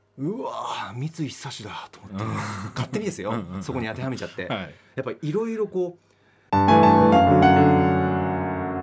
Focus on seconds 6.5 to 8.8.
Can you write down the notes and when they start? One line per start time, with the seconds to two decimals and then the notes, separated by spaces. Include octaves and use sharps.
6.53 G2 A5
6.68 E3 A3 G#5
6.83 G2 A5
6.98 E3 A3
7.12 F#2 F5
7.27 D3 F#3
7.41 F#2 F#5
7.56 D3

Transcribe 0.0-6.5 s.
うわー三井久志だと思って、勝手にですよ、うんうんそこに当てはめちゃって、はい。やっぱりいろいろこ